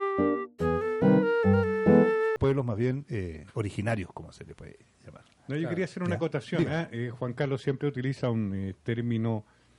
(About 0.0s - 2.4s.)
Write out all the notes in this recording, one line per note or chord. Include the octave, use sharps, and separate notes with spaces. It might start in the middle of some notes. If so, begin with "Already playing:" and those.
Already playing: G4
A#3 D4
E2 G#4
A4
C3 D#3 G3 B4
A#4
G2 A4
A#4
A4
E3 G#3 B3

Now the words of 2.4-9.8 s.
pueblos más bien eh, originarios, como se le puede llamar. No, yo Claro. quería hacer una Ya. acotación. ¿eh? Eh, Juan Carlos siempre utiliza un eh, término